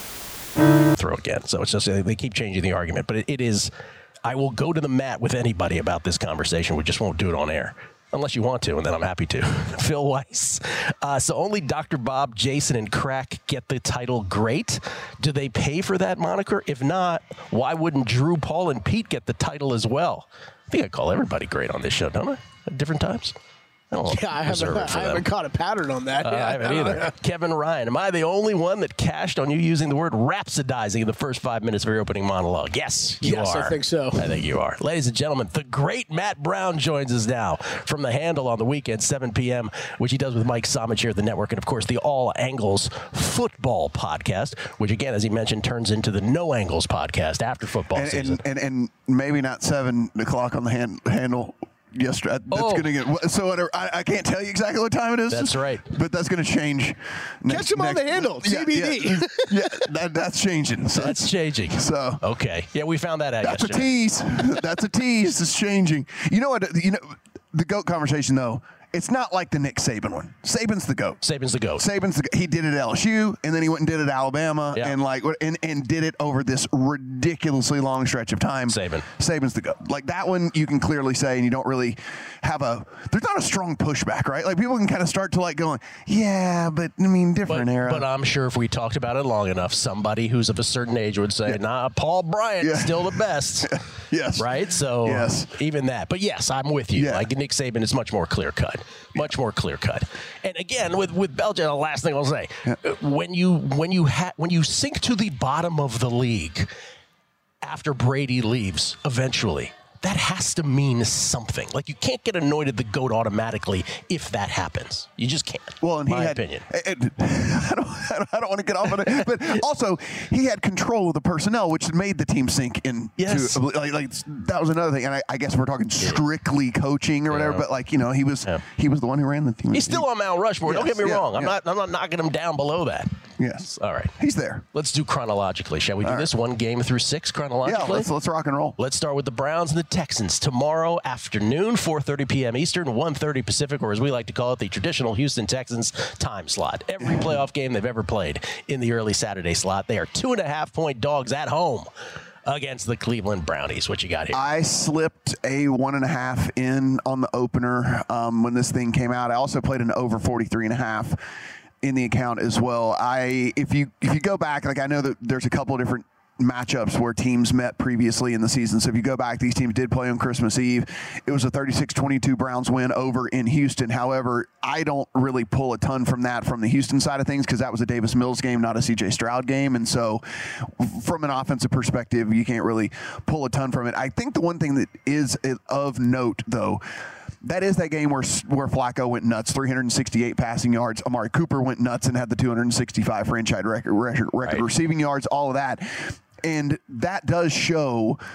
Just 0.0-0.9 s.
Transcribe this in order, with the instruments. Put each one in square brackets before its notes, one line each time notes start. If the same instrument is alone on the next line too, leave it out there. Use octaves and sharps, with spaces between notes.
[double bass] D3 E4 [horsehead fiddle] D#4